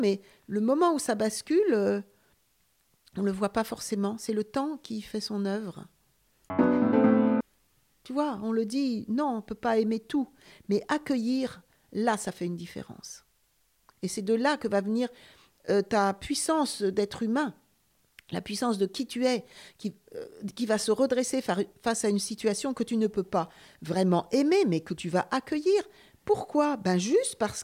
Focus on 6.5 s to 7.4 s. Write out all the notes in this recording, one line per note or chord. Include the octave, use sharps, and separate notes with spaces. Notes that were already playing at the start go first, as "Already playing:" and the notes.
Already playing: F#2
F#3 B3 D4
A2
A3 C4
A2